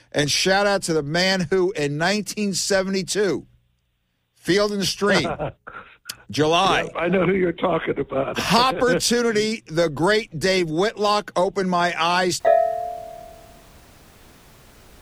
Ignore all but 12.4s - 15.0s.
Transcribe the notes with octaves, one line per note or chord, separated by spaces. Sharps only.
A4 D5 E5 F5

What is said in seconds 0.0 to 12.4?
and shout out to the man who in 1972, Field and Stream, July. I know who you're talking about. Opportunity, the great Dave Whitlock opened my eyes